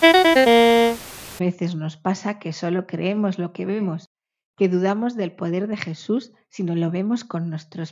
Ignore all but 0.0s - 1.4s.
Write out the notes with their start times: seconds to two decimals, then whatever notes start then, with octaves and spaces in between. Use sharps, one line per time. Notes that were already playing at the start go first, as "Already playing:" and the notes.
0.02 E4
0.13 F#4
0.24 E4
0.35 C4
0.46 A#3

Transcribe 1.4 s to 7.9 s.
veces nos pasa que solo creemos lo que vemos, que dudamos del poder de Jesús si no lo vemos con nuestros